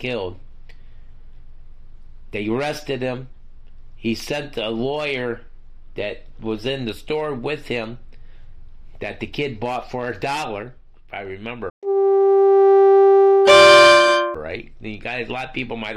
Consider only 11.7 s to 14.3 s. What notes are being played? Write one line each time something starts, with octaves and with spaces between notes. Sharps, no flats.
G4
F4 D5 G6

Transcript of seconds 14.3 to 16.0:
right. You guys, a lot of people might